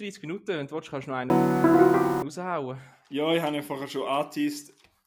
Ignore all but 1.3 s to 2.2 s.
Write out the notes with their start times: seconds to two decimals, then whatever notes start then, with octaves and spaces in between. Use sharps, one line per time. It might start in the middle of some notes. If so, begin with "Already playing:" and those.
Already playing: D3 F#3 B3 E4
1.64 E4
1.74 F4
1.79 F#4
1.94 G4